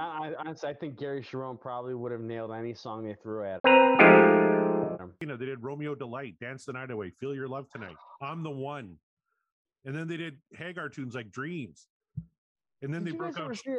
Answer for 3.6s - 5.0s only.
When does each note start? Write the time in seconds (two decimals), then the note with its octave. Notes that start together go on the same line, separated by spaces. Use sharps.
3.64 C4 B4 A#5
3.99 F3 G#3 A3 D#4 F4 G4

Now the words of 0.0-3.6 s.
I, I, honestly, I think Gary Cherone probably would have nailed any song they threw at